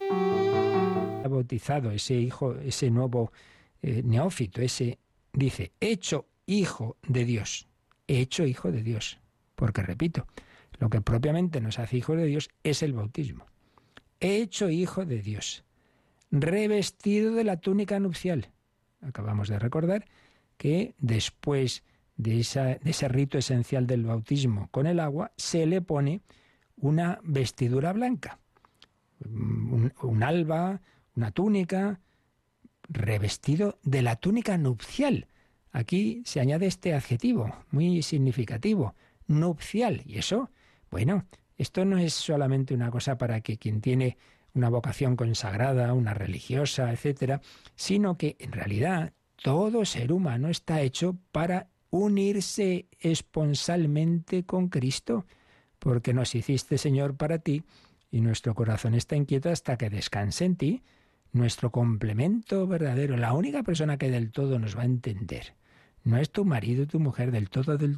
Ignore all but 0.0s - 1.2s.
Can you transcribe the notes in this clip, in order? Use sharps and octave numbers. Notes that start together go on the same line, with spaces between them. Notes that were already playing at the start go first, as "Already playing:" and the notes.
Already playing: G4
F#3
A2
A2
F#3
A2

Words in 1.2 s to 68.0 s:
ha bautizado, ese hijo, ese nuevo eh, neófito, ese dice, hecho hijo de Dios, hecho hijo de Dios. Porque repito, lo que propiamente nos hace hijo de Dios es el bautismo. Hecho hijo de Dios, revestido de la túnica nupcial. Acabamos de recordar que después de, ese rito esencial del bautismo con el agua, se le pone una vestidura blanca, un, alba, una túnica, revestido de la túnica nupcial. Aquí se añade este adjetivo muy significativo, nupcial. Y eso, bueno, esto no es solamente una cosa para que quien tiene una vocación consagrada, una religiosa, etcétera, sino que en realidad todo ser humano está hecho para unirse esponsalmente con Cristo, porque nos hiciste, Señor, para ti, y nuestro corazón está inquieto hasta que descanse en ti, nuestro complemento verdadero, la única persona que del todo nos va a entender. No es tu marido, tu mujer, del todo, del